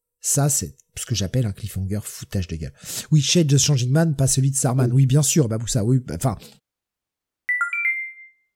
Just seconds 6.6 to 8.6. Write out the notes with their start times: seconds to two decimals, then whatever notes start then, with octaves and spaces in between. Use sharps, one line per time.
7.49 B6
7.61 F6
7.73 D7
7.85 C7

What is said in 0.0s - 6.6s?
ça c'est ce que j'appelle un cliffhanger foutage de gueule. Oui, Shade the Changing Man, pas celui de Sarman. Oui, bien sûr, ça, oui. Enfin,